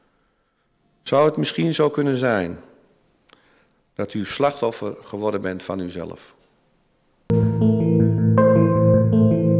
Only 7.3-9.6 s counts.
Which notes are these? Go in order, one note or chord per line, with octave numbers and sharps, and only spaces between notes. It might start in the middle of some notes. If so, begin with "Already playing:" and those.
Already playing: A2 E3 A3 A#4
A2
A3
E3
A2
A2
A3 C5
E3
A2
A2
A3
E3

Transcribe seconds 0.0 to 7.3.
Zou het misschien zo kunnen zijn dat u slachtoffer geworden bent van uzelf?